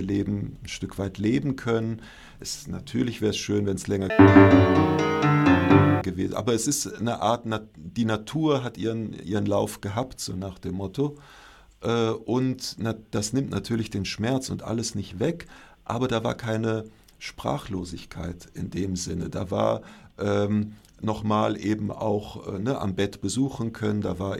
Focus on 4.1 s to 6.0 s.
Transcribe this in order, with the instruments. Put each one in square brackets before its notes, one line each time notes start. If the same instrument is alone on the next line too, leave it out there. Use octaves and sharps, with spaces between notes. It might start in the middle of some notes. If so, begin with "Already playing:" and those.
Already playing: [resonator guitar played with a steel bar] A3
[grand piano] G2
[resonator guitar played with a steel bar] D4
[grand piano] G2
[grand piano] F#2 [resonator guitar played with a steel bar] F#3
[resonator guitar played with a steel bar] D#3
G#3
D3
[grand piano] F#2 [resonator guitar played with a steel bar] F3
[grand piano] G2 [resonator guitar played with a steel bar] D3